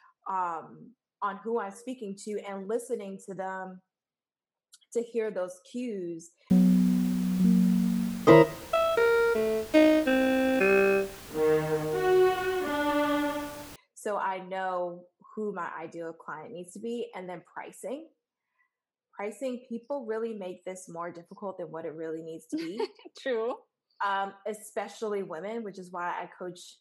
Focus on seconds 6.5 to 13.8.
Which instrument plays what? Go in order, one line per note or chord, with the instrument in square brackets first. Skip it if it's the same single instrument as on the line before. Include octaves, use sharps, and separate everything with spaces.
[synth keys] F#3 B3
F#3 A#3
[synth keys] D#3 C#5 D#6 [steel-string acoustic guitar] E4 A#4 C5
[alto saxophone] E5
A#4
A3
D#4
C4
G3
[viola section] D#3
F#4
D4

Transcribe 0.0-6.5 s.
um, on who I'm speaking to and listening to them to hear those cues